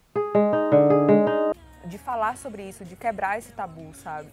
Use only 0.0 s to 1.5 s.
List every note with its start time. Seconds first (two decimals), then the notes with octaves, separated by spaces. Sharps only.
0.16 G#4
0.35 G#3
0.53 D#4
0.72 D3
0.90 G#4
1.09 G#3
1.27 D#4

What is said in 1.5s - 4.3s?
de falar sobre isso, de quebrar esse tabu, sabe?